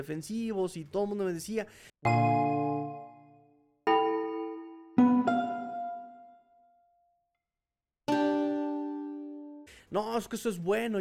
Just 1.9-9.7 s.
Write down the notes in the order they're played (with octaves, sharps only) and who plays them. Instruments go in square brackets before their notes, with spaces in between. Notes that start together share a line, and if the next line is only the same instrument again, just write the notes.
[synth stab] A#2 D#7 [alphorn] D3 [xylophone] F5 [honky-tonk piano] G#5 C6
[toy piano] E4 A4 G5 B5
[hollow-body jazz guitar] B3
F5
[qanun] D4 G4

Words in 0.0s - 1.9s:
defensivos y todo el mundo me decía,